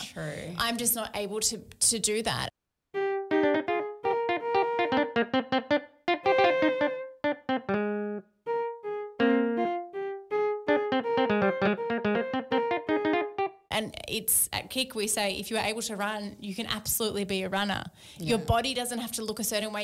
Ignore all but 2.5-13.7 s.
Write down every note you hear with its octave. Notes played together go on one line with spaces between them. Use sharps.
G4
D#4 G4
D4
D#4
F4 G#4
G4 A#4
F4
A#4
G4
F4
C4
D4
A#3
C4
C4
D4
F4
G4 C5
G4
F4
D#4
D4
D4
C4
G3
G#3
A#4
G#4
A#3 C4
F4
G4
G#4
D4 G#4
C4
A#4
C4
G#3
G3 C5
G3
G#3
A#4
A#3
G#3
A#3 C5
C4
C4 A#4
F4
D#4 G#4
D#4
F4
G4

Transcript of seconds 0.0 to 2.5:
true. I'm just not able to to do that.